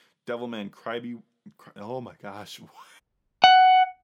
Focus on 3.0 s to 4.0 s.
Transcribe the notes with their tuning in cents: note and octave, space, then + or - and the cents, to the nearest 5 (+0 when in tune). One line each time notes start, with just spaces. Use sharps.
F#5 +10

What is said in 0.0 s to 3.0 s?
Devilman Crybaby. Oh my gosh,